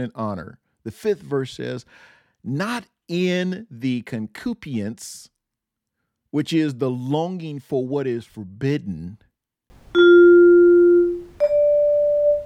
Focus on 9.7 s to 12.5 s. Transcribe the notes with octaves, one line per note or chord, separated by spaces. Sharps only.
F4
D5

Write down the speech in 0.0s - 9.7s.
and honor. The fifth verse says, not in the concupiscence, which is the longing for what is forbidden,